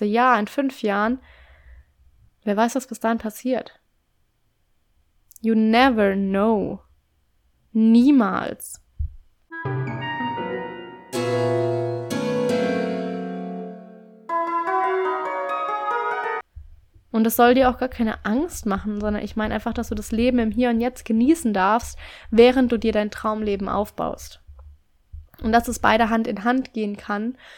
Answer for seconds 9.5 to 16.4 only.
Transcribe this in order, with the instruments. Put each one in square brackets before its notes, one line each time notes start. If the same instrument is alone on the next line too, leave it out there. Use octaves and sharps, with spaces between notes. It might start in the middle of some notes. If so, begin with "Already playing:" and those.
[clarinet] E4
[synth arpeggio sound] A2 C3 G4 [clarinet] D4
[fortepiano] E2 [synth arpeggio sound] C#7
[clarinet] A#5
[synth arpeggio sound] B3
[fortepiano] F3 F#3 A#4 [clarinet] B4
[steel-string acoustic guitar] A#2 B3 F4 F#4 E5 G#5
D#3 A3 B3 C#4
F#3 A3 A#3 C4
[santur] E4
E4
F#4
F5
D#4
C#5
D#6
G#4
A#4
F#5
A4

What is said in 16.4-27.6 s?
Und das soll dir auch gar keine Angst machen, sondern ich meine einfach, dass du das Leben im Hier und Jetzt genießen darfst, während du dir dein Traumleben aufbaust. Und dass es beide Hand in Hand gehen kann